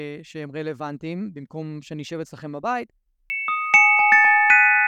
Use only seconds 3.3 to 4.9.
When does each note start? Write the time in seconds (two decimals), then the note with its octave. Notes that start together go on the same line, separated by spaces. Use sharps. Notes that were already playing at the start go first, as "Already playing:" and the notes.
Already playing: C#7 E7
3.48 D#6
3.74 G#5 C#7 E7
3.99 G#5
4.12 A6 C#7
4.25 G#5
4.50 F#6 B6 D#7